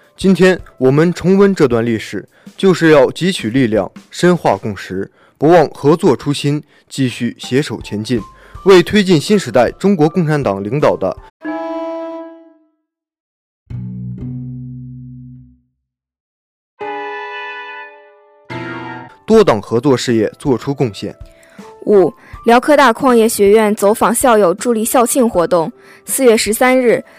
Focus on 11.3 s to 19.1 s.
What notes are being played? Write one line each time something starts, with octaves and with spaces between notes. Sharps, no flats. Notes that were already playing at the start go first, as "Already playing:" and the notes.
D#4 E4 G#5
B1 B2
C2 B3
D4 G#4 B4 A5
F2 B2 E4 A#4 C7